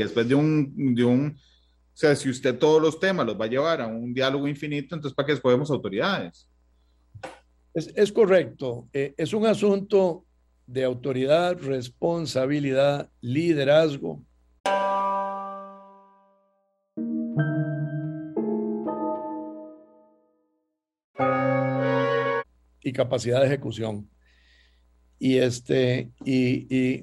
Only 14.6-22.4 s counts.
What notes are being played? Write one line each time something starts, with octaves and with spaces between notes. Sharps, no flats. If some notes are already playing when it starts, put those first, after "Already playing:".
G3
A#3 D#4
D3 D#3 D#4 E5 G6
A3 E4 F4 G#4 A4
D#4 B4 D#5 A5
C3 C5 C#5 G5 D#6
A#4 B4 C#5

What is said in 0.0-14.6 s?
después de un, de un, o sea, si usted todos los temas los va a llevar a un diálogo infinito, entonces ¿para qué escogemos autoridades? Es, es correcto. Eh, es un asunto de autoridad, responsabilidad, liderazgo